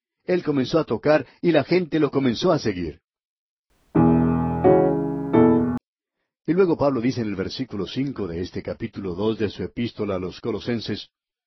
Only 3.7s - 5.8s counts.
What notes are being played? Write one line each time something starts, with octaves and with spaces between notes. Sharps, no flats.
E1 E2 E3
C#2 C#3 E3 C#4 F#4
F#1 E2 B2 E4 A4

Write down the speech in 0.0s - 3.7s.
Él comenzó a tocar y la gente lo comenzó a seguir.